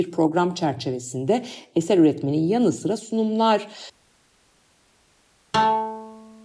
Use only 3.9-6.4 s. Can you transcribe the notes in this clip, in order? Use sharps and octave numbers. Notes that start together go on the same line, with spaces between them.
A3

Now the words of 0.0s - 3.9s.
bir program çerçevesinde eser üretmenin yanı sıra sunumlar